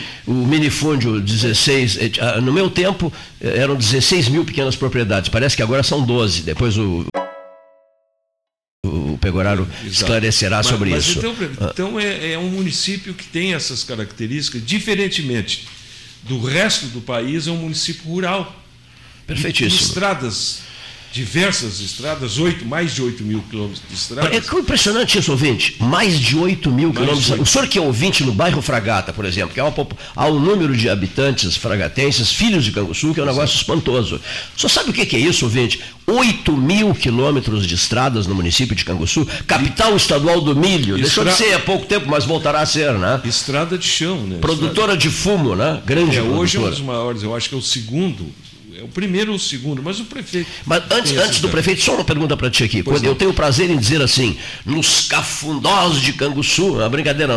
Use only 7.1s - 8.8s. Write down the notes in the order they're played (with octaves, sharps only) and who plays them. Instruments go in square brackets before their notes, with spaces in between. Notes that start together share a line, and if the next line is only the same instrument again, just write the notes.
[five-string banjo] C#5 E5 G5 B5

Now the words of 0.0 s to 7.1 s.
O minifúndio 16, eh, ah, no meu tempo eh, eram 16 mil pequenas propriedades, parece que agora são 12, depois o,